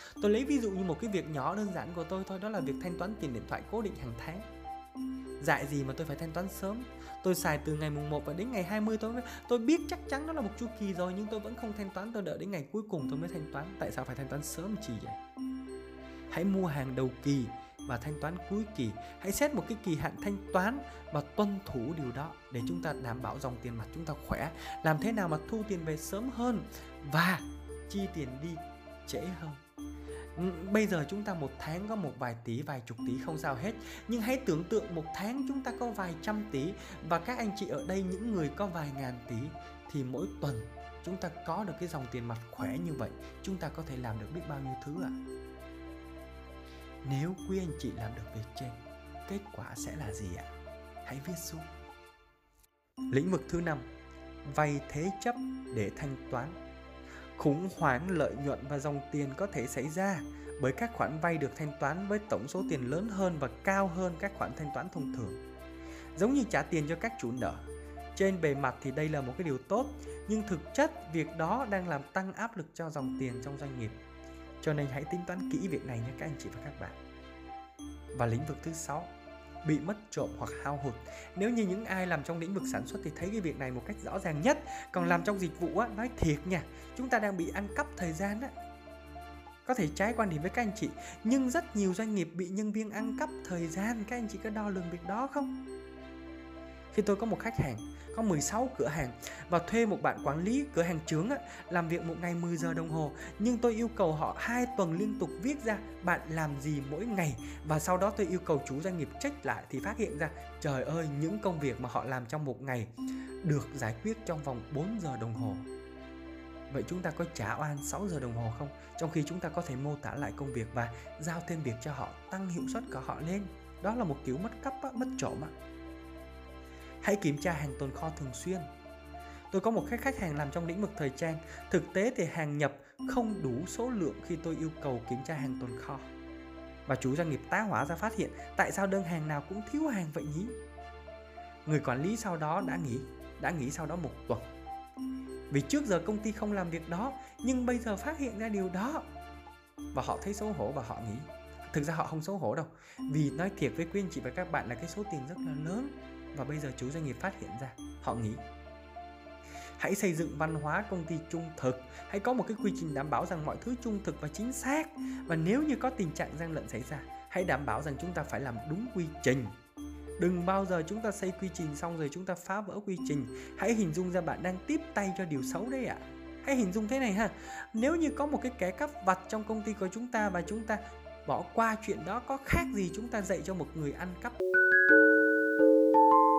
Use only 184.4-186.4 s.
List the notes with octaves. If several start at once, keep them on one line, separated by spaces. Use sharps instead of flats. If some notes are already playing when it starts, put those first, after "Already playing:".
Already playing: F#4 C#5
F#6
G#6
D#4 A4 C#5 F#6
D#4 A4 C5
A5
C6